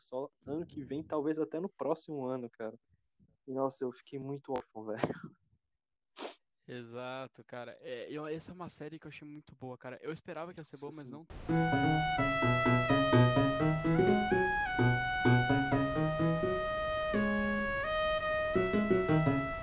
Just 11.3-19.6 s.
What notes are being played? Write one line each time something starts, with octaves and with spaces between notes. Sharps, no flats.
E3 F#5
C#3
D#3
C#3 E5
B2
B2
C#3 D#5
B2
C#3
D#3 E5
E3
F#3 F#5
G#3
F#3 G#5
F#5
B2
B2
C#3
C#3 D#5
D#3
E3
F#3
G#3 C#5
D#5
D#5
F#3 E5
G#3
F#3
D#3
C#3